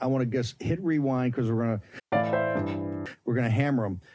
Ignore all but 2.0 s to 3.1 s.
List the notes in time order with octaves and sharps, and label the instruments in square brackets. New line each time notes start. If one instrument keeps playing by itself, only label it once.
[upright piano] A2 D5 F5
E3
C5 E5
G2 E3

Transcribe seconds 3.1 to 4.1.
we're gonna hammer them.